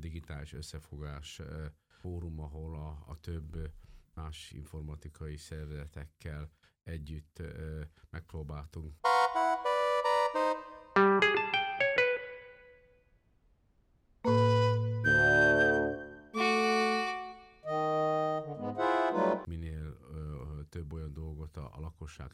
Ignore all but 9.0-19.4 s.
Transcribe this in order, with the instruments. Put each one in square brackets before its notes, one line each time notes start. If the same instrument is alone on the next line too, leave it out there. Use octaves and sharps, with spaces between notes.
[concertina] B4 F5 F#5 A#5 C6 C#6
E4 F#5
B4 D5
B4 D5 A#5
D#4 C5
[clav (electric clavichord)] G3
G#4
A5
G5
C#5
B4
[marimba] A2 A#3 [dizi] B4
[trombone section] D2 [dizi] G6
[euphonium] A3 [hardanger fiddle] F#4 D6
[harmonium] D#3 D#5
D3
G#2 G#3 B3
E4 F4 G#4 C5 E5 F#5
F#3 G3 A3 D#4 F4 B4